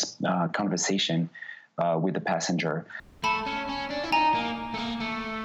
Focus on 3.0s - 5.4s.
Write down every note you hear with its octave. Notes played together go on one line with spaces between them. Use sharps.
A3 A5 B5
C#4
C#4
D4
E4
D#4 G#5 A#5
A#3
A3
A#3
A3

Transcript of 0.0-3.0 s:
uh, conversation uh, with the passenger.